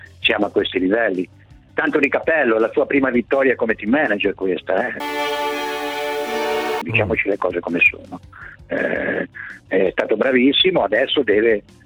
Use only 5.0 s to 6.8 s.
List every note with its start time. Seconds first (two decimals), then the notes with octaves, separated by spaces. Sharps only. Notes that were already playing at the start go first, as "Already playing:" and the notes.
Already playing: D4 F#4 A4
5.18 D5
5.53 D4 F#4 A4 G#5
5.90 D5
6.25 A#3 D#4 F#4 A4 D5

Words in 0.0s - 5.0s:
siamo a questi livelli tanto di cappello, la sua prima vittoria come team manager questa, eh?